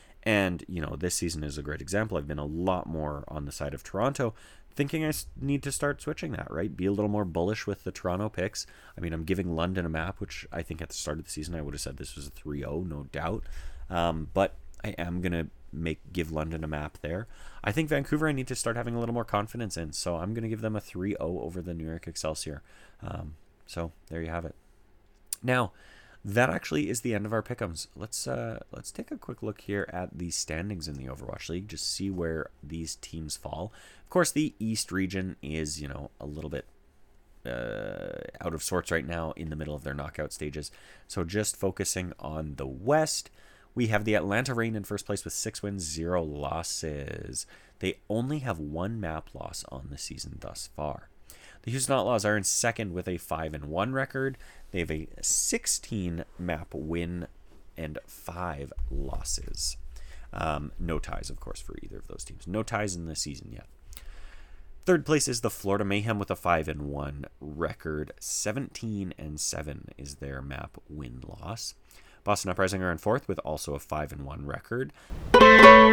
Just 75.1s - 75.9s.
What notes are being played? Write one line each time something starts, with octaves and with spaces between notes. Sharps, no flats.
B4
A3 C5
C5
B4 C#5